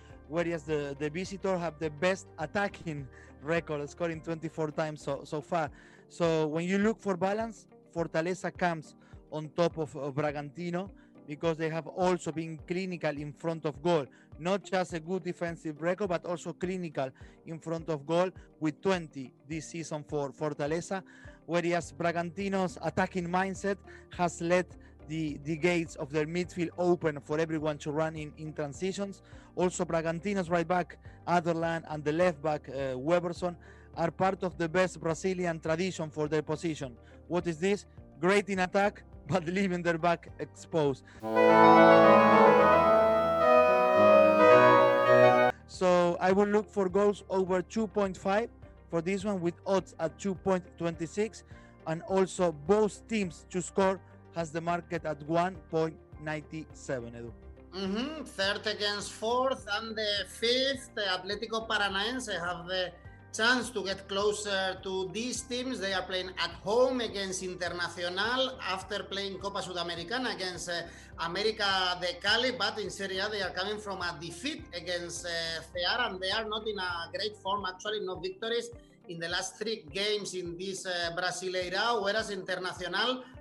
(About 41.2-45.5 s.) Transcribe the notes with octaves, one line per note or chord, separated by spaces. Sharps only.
A2
B4
E3 A4
F#5
A2 E5
C#5
G#3 D#5
C#5
D#3 A4
B4
E2 D#5
E5
A3
E2
B3 D#5
F#3
G#2
D#4
B4
B2 C#5
B2
B2 D#5
F#5
B2